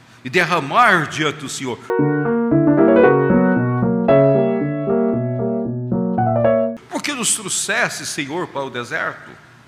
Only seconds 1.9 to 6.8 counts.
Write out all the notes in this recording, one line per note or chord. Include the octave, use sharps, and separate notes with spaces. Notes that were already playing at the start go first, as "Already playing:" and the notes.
Already playing: F#4 A#4
D3
A#3
D3 E4
D4
G3 A#3 E4
C#5
B4
C#3 F#4 A#4
F#3 B3
B2
F#3 A#3
C#3 C#5 E5
G3 A#3
D3
G3 A#3
B2
G3 A#3
B2
F#3 A#3
A#2 F#5
E5
D5
A#3 C#5 E5